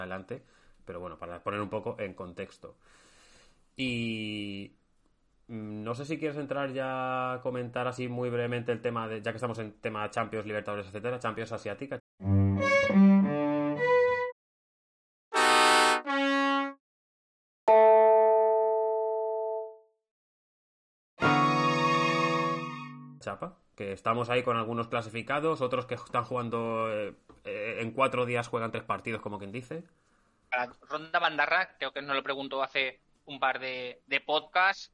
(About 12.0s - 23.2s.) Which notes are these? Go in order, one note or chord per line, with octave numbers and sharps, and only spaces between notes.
G2
C#5
G3
D3
B4
B3 D#4 F#4 G4 A4
C#4
A4 E5 A5
D3 E3 B3 C#5 F5 A#5 C#6 D#6